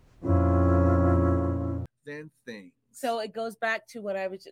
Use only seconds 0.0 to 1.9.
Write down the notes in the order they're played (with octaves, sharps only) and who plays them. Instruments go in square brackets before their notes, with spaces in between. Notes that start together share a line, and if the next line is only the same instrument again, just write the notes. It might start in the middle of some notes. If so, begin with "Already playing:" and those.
[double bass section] F2 A#2 [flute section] C#4 E4 F4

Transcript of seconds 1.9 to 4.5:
than things. So it goes back to what I was.